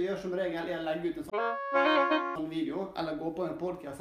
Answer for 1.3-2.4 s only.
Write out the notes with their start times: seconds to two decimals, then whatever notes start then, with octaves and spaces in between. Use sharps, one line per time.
1.33 G#3
1.38 A#3 C#5
1.74 C#4 F4
1.85 D#4
1.97 C#4
2.10 C#4 D#4